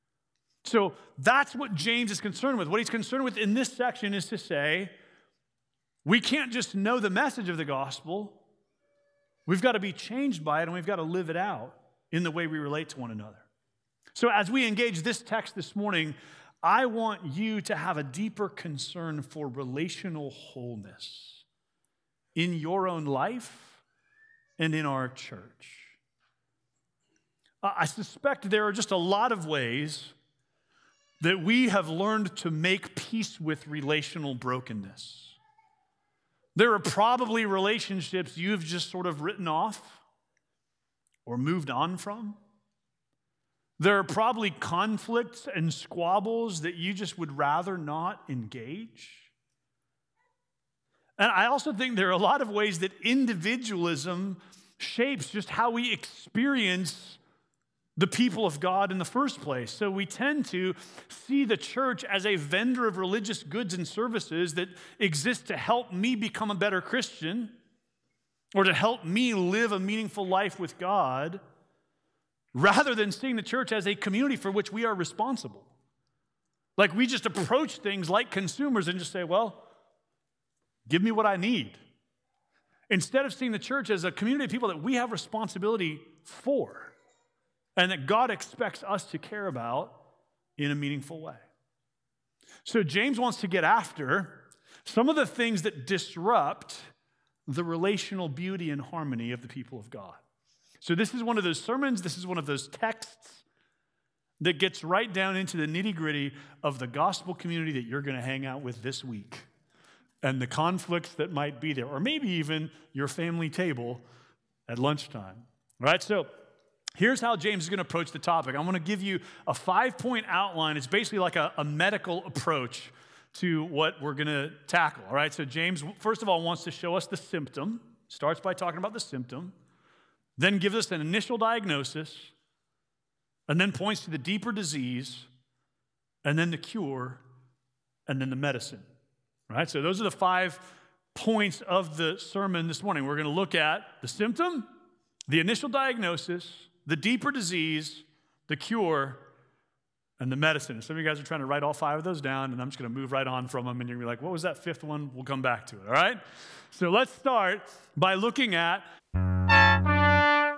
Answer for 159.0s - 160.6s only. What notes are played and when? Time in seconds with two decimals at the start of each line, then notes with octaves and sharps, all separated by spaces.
159.15 F#2
159.48 C#4 E4 A5
159.86 D4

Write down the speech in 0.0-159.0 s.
So that's what James is concerned with. What he's concerned with in this section is to say, we can't just know the message of the gospel, we've got to be changed by it and we've got to live it out in the way we relate to one another. So as we engage this text this morning, I want you to have a deeper concern for relational wholeness in your own life and in our church. I suspect there are just a lot of ways that we have learned to make peace with relational brokenness. There are probably relationships you've just sort of written off or moved on from. There are probably conflicts and squabbles that you just would rather not engage. And I also think there are a lot of ways that individualism shapes just how we experience the people of God in the first place. So we tend to see the church as a vendor of religious goods and services that exists to help me become a better Christian or to help me live a meaningful life with God rather than seeing the church as a community for which we are responsible. Like we just approach things like consumers and just say, well, give me what I need. Instead of seeing the church as a community of people that we have responsibility for and that God expects us to care about in a meaningful way. So James wants to get after some of the things that disrupt the relational beauty and harmony of the people of God. So, this is one of those sermons, this is one of those texts that gets right down into the nitty gritty of the gospel community that you're going to hang out with this week and the conflicts that might be there, or maybe even your family table at lunchtime. All right, so here's how James is going to approach the topic. I want to give you a five point outline. It's basically like a, a medical approach to what we're going to tackle. All right, so James, first of all, wants to show us the symptom, starts by talking about the symptom then gives us an initial diagnosis, and then points to the deeper disease, and then the cure, and then the medicine. Right? So those are the five points of the sermon this morning. We're going to look at the symptom, the initial diagnosis, the deeper disease, the cure, and the medicine. some of you guys are trying to write all five of those down, and I'm just going to move right on from them, and you're going to be like, what was that fifth one? We'll come back to it, all right? So let's start by looking at